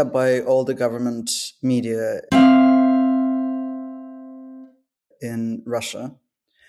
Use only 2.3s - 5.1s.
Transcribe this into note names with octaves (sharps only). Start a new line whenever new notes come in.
C4 E5 F5